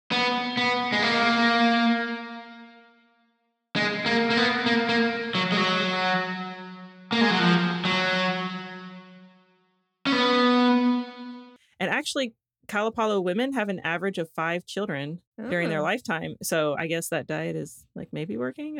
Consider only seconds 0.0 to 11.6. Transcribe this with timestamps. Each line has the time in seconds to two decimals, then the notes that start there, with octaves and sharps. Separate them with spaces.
0.12 B3
0.57 B3
0.92 G#3
1.02 A#3
3.76 G#3
4.06 A#3
4.30 A#3
4.37 B3
4.66 A#3
4.89 A#3
5.35 F#3
5.52 G#3
5.57 F#3
7.12 A#3
7.21 G#3
7.31 F#3
7.39 F3
7.85 F#3
10.07 C#4
10.12 B3